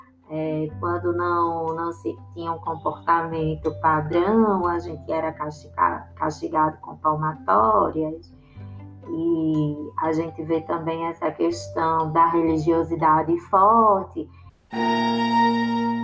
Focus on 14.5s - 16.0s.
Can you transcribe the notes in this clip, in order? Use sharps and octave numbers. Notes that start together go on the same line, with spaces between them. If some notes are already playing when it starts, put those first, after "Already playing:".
A#2 A#4 G5 A#5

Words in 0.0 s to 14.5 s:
é, quando não, não se tinha um comportamento padrão, a gente era castigado, castigado com palmatórias. E a gente vê também essa questão da religiosidade forte,